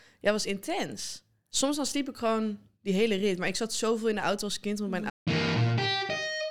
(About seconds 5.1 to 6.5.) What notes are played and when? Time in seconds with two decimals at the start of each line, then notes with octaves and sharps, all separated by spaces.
5.28 E3 A#3
5.56 A#2
5.78 G4
6.10 D#5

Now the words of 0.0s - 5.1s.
Ja, was intens. Soms dan sliep ik gewoon die hele rit. Maar ik zat zoveel in de auto als kind, omdat mijn Mhm.